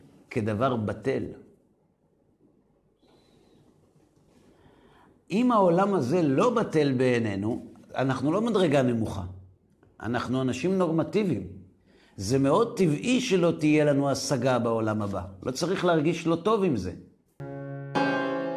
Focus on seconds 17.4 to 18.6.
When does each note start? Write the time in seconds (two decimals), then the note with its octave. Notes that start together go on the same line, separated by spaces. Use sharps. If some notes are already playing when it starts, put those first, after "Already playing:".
Already playing: C#3 C#4 F4
17.95 E3 C#4 G4 C5